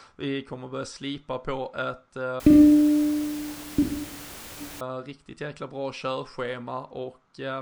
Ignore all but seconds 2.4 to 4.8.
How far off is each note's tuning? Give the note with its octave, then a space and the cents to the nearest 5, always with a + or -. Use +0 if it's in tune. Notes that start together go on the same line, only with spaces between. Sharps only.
D4 +30
D4 -10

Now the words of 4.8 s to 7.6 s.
riktigt jäkla bra körschema och